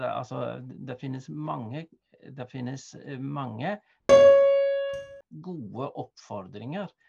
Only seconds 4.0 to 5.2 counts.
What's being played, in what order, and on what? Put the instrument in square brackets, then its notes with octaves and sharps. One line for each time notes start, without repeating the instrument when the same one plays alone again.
[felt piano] C#5